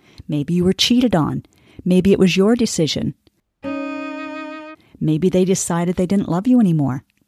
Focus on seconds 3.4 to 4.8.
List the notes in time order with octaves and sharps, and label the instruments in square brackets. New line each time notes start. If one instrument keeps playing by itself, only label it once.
[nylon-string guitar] C#4 [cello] D#4